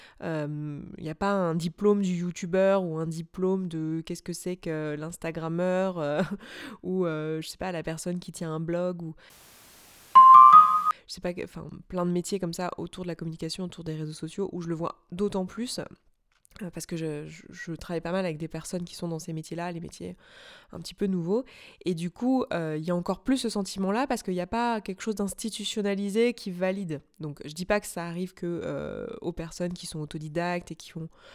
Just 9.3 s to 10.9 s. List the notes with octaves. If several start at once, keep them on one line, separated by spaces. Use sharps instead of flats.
C6
D6
D#6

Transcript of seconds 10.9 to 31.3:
je sais pas, enfin plein de métiers comme ça autour de la communication, autour des réseaux sociaux où je le vois d'autant plus parce que je, travaille pas mal avec des personnes qui sont dans ces métiers-là, les métiers un petit peu nouveaux. Et du coup, euh, il y a encore plus ce sentiment-là parce qu'il n'y a pas quelque chose d'institutionnalisé qui valide. Donc je dis pas que ça arrive que euh, aux personnes qui sont autodidactes et qui ont